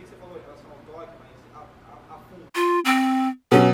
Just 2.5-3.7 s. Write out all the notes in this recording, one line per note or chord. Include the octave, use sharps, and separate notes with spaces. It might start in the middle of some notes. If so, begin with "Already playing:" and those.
F4
C4
B2 F#3 C#4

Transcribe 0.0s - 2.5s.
que você falou em relação ao toque, mas a, a, a fundo.